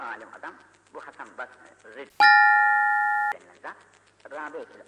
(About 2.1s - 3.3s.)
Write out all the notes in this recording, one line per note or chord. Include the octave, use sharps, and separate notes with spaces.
G#5 F6 A6 A#6